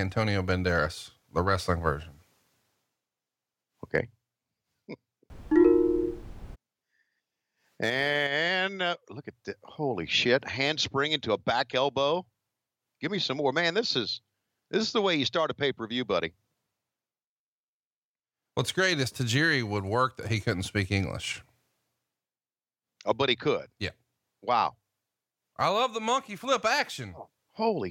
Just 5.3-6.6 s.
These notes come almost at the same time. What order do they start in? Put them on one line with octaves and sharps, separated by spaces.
D#4 F4 F#4 A#4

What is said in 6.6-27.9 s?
and uh, look at the holy shit! Handspring into a back elbow. Give me some more, man. This is this is the way you start a pay per view, buddy. What's great is Tajiri would work that he couldn't speak English. Oh, but he could. Yeah. Wow. I love the monkey flip action. Holy